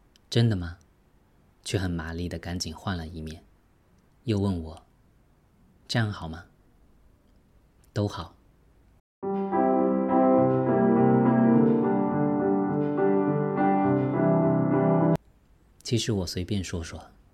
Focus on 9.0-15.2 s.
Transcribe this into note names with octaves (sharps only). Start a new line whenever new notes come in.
G3
C4 E4 G4
G3
C4 E4 G4
C3
G3 A#3 E4
C3
G3 A#3 E4
D3
G3 D4
D3
G3 D4
D3
G3 D4 G4
D3
G3 D4 G4
C3
E3 G3 D4
C3
E3 G3 D4
E3